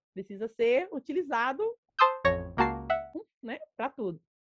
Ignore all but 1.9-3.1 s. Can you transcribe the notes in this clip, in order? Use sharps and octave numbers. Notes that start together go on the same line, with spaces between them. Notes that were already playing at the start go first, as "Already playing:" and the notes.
C5 A5 C6 D#6 E6 G6
A1 F2 C#5 A#6
C#2 A#3 F#4 A5 C7
E5 F#5